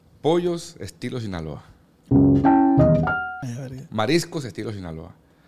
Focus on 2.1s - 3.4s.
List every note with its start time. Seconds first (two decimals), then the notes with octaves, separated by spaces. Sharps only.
2.11 C#2 F#2
2.44 C#4 E4 G5 A5
2.77 D#1 E2 D#5
3.03 F#5 F6